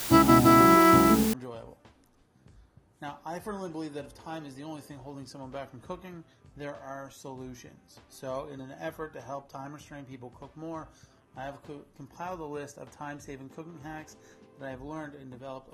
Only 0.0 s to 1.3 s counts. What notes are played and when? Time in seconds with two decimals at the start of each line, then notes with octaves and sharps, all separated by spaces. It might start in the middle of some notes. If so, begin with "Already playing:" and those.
0.10 C#2 E4
0.27 B2 E4
0.43 C#2 E4
0.59 F#3
0.76 F#3
0.93 C#2
1.10 A3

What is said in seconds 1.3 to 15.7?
enjoyable. Now, I firmly believe that if time is the only thing holding someone back from cooking, there are solutions. So, in an effort to help time restrained people cook more, I have co- compiled a list of time saving cooking hacks that I have learned and developed